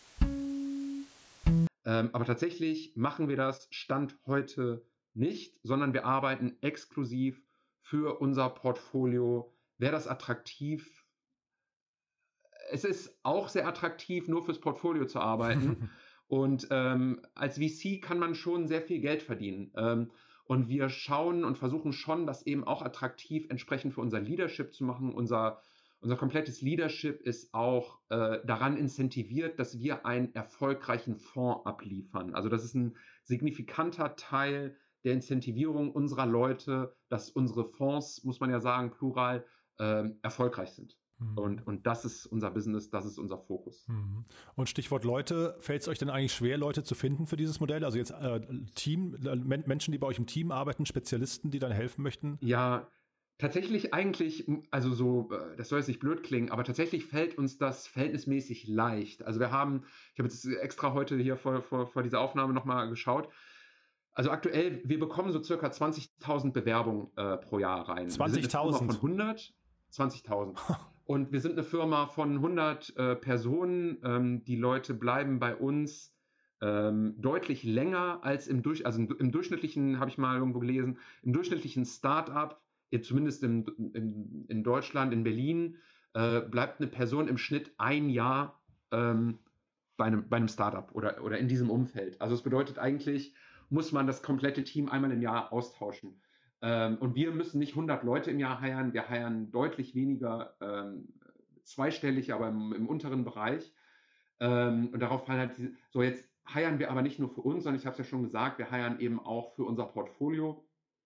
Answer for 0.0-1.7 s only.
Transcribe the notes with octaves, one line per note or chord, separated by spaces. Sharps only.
C#4
E3